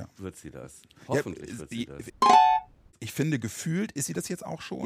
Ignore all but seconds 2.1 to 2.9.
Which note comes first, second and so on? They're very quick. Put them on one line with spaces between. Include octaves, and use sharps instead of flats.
C6 G#5 F#5 A5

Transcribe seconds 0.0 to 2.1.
Hoffentlich wird sie das. Hoffentlich ja, wird sie das.